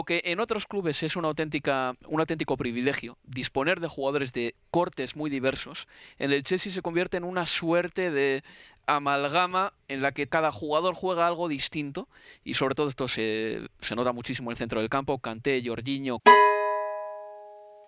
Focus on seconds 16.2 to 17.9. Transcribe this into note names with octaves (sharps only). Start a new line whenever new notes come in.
G#4 D#5 B5